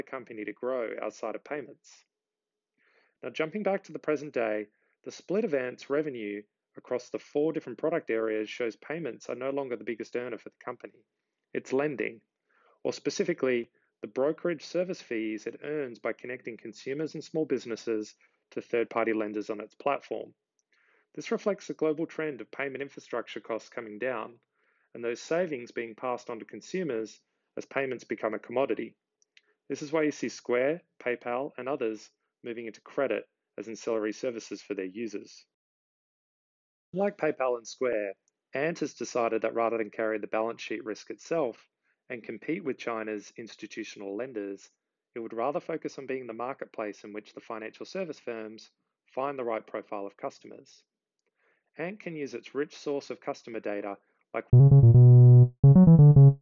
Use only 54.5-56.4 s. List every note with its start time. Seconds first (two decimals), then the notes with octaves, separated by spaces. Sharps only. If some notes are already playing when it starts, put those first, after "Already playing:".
54.53 B2
54.60 C#3
54.71 C#3
54.83 A#2
54.94 B2
55.64 C#3
55.75 F#3
55.87 E3
55.99 D3
56.16 C#3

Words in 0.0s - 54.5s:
company to grow outside of payments. Now, jumping back to the present day, the split of Ant's revenue across the four different product areas shows payments are no longer the biggest earner for the company. It's lending, or specifically, the brokerage service fees it earns by connecting consumers and small businesses to third party lenders on its platform. This reflects a global trend of payment infrastructure costs coming down and those savings being passed on to consumers as payments become a commodity. This is why you see Square, PayPal, and others moving into credit as ancillary services for their users. Like PayPal and Square, Ant has decided that rather than carry the balance sheet risk itself and compete with China's institutional lenders, it would rather focus on being the marketplace in which the financial service firms find the right profile of customers. Ant can use its rich source of customer data, like